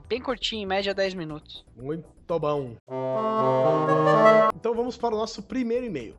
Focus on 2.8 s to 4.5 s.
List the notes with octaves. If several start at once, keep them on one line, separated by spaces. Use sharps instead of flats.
C3
A3
C3
D#3
D#3 C#5
D5
A3
E5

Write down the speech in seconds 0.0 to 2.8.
Bem curtinho, em média 10 minutos. Muito bom.